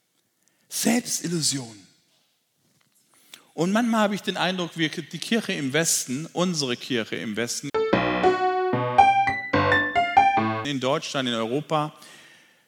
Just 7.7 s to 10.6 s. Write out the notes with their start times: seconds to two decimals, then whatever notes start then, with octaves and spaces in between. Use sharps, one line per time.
7.74 A4
7.93 B1
8.23 F#4
8.73 B2
8.98 G5
9.27 B6
9.53 G1
9.72 A6
9.96 F5
10.17 G5
10.37 A2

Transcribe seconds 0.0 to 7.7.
Selbstillusion. Und manchmal habe ich den Eindruck, wir, die Kirche im Westen, unsere Kirche im Westen,